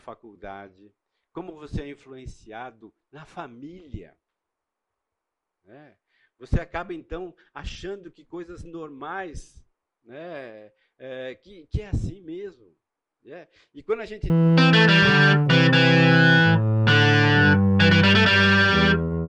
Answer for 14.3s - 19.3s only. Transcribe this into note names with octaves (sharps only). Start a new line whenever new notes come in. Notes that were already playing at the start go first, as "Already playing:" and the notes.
Already playing: E3
C4
A3
G3
D3
C3 E3
E3
A2
D3
G2
E3
E3
G3
A3
G2 G3
E2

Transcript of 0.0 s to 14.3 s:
faculdade, como você é influenciado na família. Né? Você acaba então achando que coisas normais, né, é, que, que é assim mesmo. Né? E quando a gente